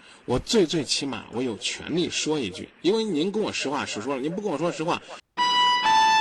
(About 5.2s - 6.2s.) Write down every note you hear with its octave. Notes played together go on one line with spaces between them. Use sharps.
B5
A5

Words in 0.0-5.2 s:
我最最起码我有权利说一句，因为您跟我实话实说了，您不跟我说实话，